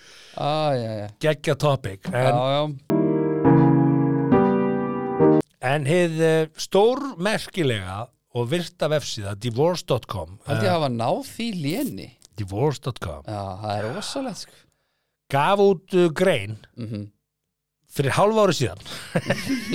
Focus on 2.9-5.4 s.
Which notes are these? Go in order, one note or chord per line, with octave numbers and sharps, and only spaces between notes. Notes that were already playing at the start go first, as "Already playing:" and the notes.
Already playing: D#3 G3 A#3 E4
C#3 E3 A#3
G3 B3 G4
D#3 A#3 D#4 G4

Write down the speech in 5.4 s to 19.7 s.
en hið uh, stórmerkilega og virta vefsíða divorce.com held ég uh, hafa náð því léni. divorce.com það er rosalegt sko. Gaf út uh, grein mm fyrir hálfa ári síðan.